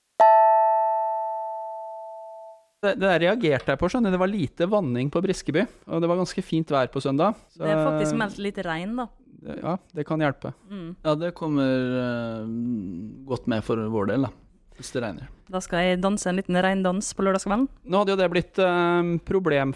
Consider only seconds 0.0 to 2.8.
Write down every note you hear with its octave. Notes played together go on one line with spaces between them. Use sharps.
E5 A5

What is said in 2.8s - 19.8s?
det, det der reagerte jeg på, skjønner du. Det var lite vanning på Briskeby, og det var ganske fint vær på søndag. Så, Det er faktisk meldt litt regn, da. Ja, det kan hjelpe. Mm. ja, det kommer uh, godt med for vår del, da. Hvis det regner. Da skal jeg danse en liten regndans på lørdagskvelden. Nå hadde jo det blitt uh, problem